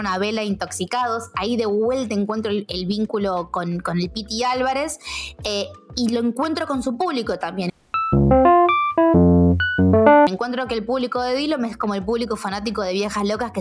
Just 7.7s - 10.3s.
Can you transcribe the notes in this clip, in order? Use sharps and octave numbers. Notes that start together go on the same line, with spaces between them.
E6
C#2
C4
F4
D6
E4
F2
F#6
F#2
A3
D4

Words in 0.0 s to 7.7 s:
una vela intoxicados. Ahí de vuelta encuentro el, vínculo con, con, el Piti Álvarez. Eh, y lo encuentro con su público también.